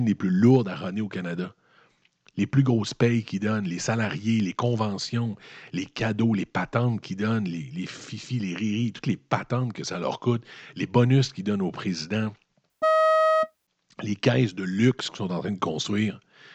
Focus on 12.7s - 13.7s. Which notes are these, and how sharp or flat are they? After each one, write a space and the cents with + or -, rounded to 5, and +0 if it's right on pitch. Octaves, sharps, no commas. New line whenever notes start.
D#5 +30